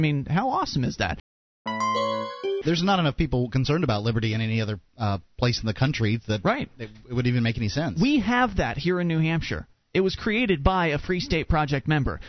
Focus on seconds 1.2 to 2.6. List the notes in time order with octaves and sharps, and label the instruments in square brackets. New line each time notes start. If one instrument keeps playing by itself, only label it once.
[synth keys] A2 B5
[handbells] C6
[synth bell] B4 C#5 C#6
G4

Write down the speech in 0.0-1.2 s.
I mean, how awesome is that?